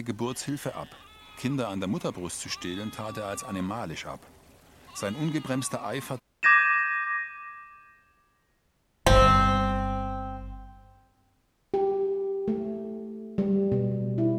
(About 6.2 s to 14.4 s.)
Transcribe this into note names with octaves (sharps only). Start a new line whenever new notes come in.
D6 G6 G#6 A#6 D#7 E7
D1 G1 C4
G4
A3
G3
B2
E4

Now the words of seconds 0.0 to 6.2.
Geburtshilfe ab. Kinder an der Mutterbrust zu stehlen, tat er als animalisch ab. Sein ungebremster Eifer